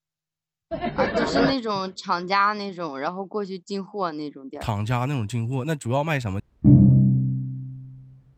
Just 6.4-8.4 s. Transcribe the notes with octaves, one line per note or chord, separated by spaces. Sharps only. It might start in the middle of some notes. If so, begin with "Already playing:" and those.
C3 G3 D4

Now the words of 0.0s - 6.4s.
啊，就是那种厂家那种，然后过去进货那种店。厂家那种进货，那主要卖什么？